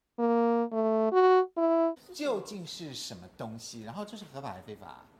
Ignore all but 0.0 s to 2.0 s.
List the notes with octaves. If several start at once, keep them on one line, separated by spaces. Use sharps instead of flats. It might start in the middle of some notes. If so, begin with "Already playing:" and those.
A#3
A3
F#4
E4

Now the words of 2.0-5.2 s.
究竟是什么东西？然后这是合法还是非法？